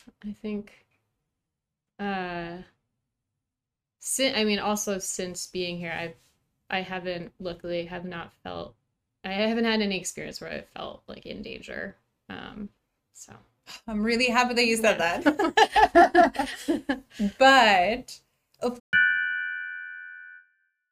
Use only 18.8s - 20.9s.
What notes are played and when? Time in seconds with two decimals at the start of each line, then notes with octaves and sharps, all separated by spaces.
18.93 F#6 G6 A6 D7 F#7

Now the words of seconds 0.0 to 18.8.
I think uh I mean also since being here I've I haven't luckily have not felt I haven't had any experience where I felt like in danger. Um so I'm really happy that you said that. but of